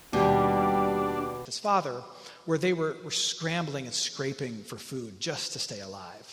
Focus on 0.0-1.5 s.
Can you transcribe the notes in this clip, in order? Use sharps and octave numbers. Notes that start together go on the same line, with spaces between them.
D#2 B2 G3 D4 G4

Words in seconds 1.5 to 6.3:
his father, where they were, were scrambling and scraping for food just to stay alive.